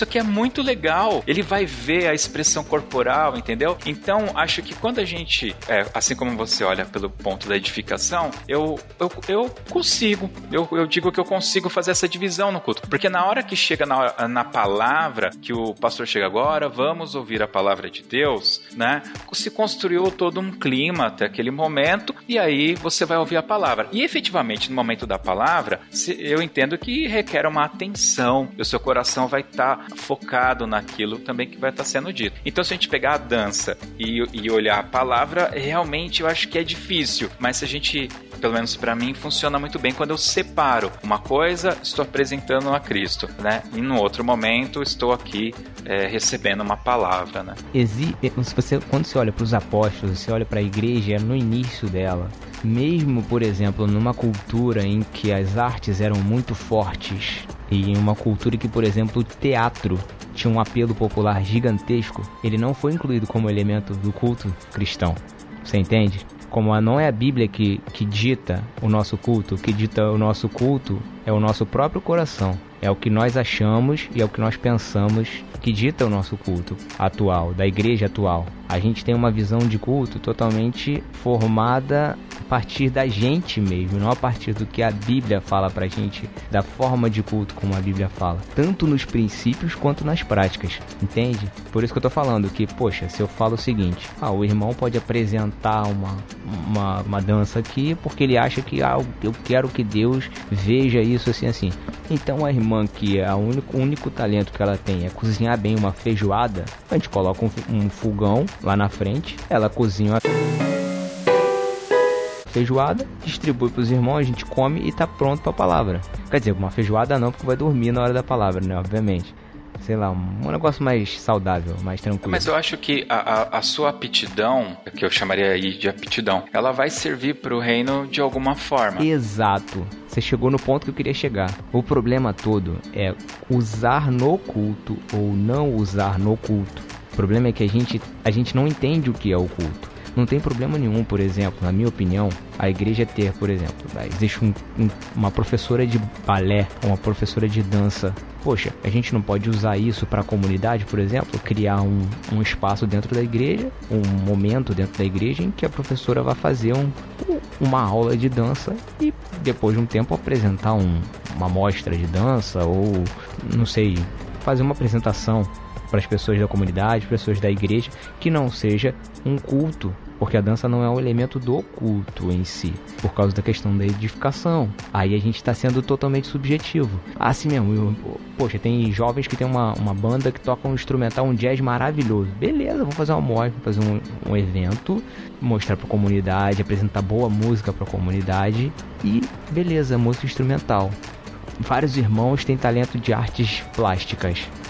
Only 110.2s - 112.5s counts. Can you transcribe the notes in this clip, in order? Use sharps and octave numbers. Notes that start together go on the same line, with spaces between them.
B2 D#3 A4
F#3 C#4 D#5 F5
F#4 G4 B4 D5 G5 G#5
G#4 B4 D#5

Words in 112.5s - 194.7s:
feijoada, distribui para os irmãos, a gente come e tá pronto para a palavra. Quer dizer, uma feijoada não, porque vai dormir na hora da palavra, né? Obviamente sei lá, um negócio mais saudável, mais tranquilo. Mas eu acho que a, a, a sua aptidão, que eu chamaria aí de aptidão, ela vai servir para o reino de alguma forma. Exato. Você chegou no ponto que eu queria chegar. O problema todo é usar no culto ou não usar no culto. O problema é que a gente, a gente não entende o que é o culto. Não tem problema nenhum, por exemplo, na minha opinião, a igreja ter, por exemplo, existe um, um, uma professora de balé, uma professora de dança. Poxa, a gente não pode usar isso para a comunidade, por exemplo, criar um, um espaço dentro da igreja, um momento dentro da igreja em que a professora vai fazer um, uma aula de dança e depois de um tempo apresentar um, uma mostra de dança ou não sei, fazer uma apresentação para as pessoas da comunidade, pessoas da igreja, que não seja um culto, porque a dança não é um elemento do culto em si, por causa da questão da edificação. Aí a gente está sendo totalmente subjetivo. Assim mesmo, eu, poxa, tem jovens que tem uma, uma banda que toca um instrumental, um jazz maravilhoso. Beleza, vamos fazer uma mostra, fazer um, um evento, mostrar para a comunidade, apresentar boa música para a comunidade e beleza, música instrumental. Vários irmãos têm talento de artes plásticas